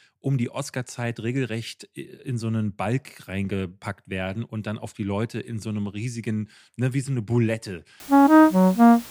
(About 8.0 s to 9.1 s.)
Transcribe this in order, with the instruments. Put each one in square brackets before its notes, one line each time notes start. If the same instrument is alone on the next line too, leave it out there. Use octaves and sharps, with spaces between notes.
[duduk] C#4
D#4
F#3
A#3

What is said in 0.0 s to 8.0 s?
um die Oscar-Zeit regelrecht in so einen Balk reingepackt werden und dann auf die Leute in so einem riesigen, ne, wie so eine Bulette.